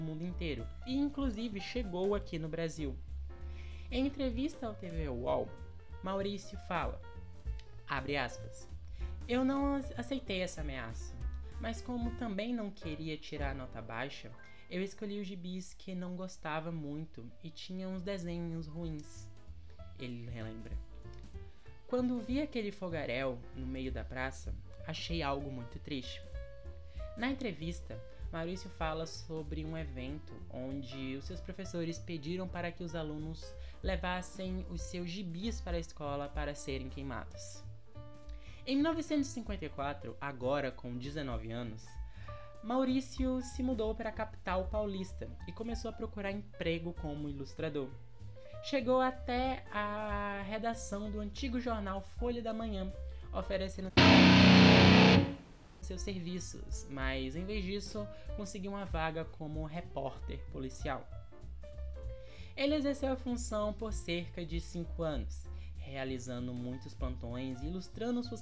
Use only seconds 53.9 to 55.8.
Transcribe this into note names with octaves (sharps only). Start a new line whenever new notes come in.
B1 F#2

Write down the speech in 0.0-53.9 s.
mundo inteiro e inclusive chegou aqui no Brasil. Em entrevista ao TV UOL, Maurício fala, abre aspas, eu não aceitei essa ameaça, mas como também não queria tirar nota baixa, eu escolhi os gibis que não gostava muito e tinham uns desenhos ruins. Ele relembra. Quando vi aquele fogaréu no meio da praça, achei algo muito triste. Na entrevista, Maurício fala sobre um evento onde os seus professores pediram para que os alunos levassem os seus gibis para a escola para serem queimados. Em 1954, agora com 19 anos, Maurício se mudou para a capital paulista e começou a procurar emprego como ilustrador. Chegou até a redação do antigo jornal Folha da Manhã, oferecendo